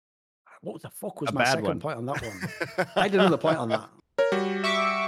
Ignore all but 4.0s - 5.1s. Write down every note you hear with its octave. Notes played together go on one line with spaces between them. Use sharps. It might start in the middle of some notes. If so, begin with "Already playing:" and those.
A#4 C#5
G3 F#4
E5 C#6 D6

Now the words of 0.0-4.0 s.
What the fuck was a my second one. point on that one? I did another point on that.